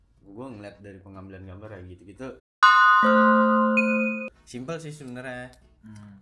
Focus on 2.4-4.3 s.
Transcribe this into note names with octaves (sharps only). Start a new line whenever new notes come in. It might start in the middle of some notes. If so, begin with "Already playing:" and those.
C6 D#6 F#6
A3 C5 F6
D#7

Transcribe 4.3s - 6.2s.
Simpel sih sebenarnya. Hmm.